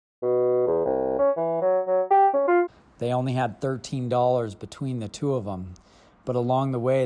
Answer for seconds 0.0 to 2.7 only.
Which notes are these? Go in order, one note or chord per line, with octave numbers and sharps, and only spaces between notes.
B2
E2
C2
C#4
E3
F#3
F#3
G4
C#4
F4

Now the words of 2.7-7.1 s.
They only had $13 between the two of them, but along the way